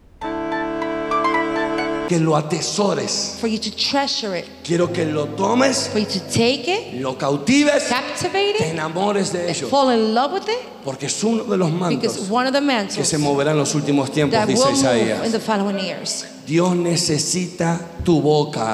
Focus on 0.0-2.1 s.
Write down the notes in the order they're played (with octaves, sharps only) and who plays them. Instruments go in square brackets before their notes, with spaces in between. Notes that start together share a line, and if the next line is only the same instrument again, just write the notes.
[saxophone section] D3 A3 E4 [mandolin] A5
[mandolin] A5
B5
D6
C6
B5
A5
F#5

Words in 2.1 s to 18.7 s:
que lo atesores. for you to treasure it, Quiero que lo tomes, for you to take it, lo cautives, captivate te it, enamores de and ello. fall in love with it, Porque es uno de los because mantos one of the que se moverá en los últimos tiempos, dice Isaías. the following years. Dios necesita tu boca.